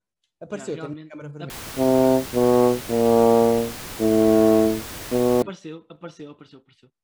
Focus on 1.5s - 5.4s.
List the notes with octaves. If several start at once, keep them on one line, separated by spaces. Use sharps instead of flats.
C3
B2
A#2
A2
B2